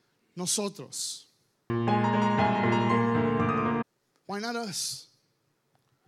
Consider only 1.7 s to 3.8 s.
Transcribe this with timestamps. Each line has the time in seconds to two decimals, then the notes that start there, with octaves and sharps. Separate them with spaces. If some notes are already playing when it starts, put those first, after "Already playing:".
Already playing: A#2
1.87 G#3 G#5
2.04 A#5
2.13 G#3
2.22 A#5
2.38 C2 G#5
2.55 A#5
2.63 A#2
2.72 A#5
2.89 A#3 C6
3.15 D2
3.40 D2 D6
3.49 D#6
3.57 D6
3.65 A#3